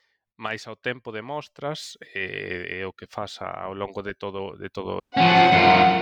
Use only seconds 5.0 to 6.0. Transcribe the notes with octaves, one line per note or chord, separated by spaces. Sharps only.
F3 C#4 F#5
F#2 F4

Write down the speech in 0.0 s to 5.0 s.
máis ao tempo demostras e, e o que faz ao longo de todo de todo